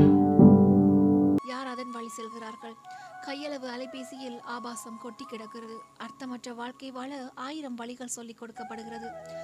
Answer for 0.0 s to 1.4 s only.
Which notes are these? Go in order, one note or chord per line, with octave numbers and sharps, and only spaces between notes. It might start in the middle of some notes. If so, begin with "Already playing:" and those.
Already playing: G2 D3 G3
G2 D3 G3